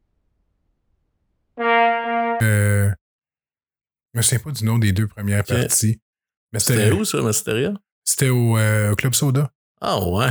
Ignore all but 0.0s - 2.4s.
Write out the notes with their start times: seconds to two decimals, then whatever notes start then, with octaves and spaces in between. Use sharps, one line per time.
1.58 A#3
2.04 A#3